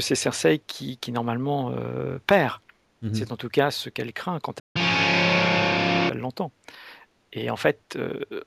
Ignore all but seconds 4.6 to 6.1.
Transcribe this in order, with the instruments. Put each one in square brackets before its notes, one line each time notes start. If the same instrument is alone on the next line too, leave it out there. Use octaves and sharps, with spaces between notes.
[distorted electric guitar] F3 C#4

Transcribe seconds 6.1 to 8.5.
elle l'entend. Et en fait, euh,